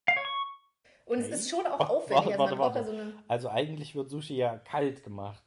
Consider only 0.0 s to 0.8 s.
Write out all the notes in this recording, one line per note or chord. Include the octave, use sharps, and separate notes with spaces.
F5
C#5
C#6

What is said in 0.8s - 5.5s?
Und es ist schon auch Warte, aufwendig. Also warte, man braucht warte. so eine. Also eigentlich wird Sushi ja kalt gemacht.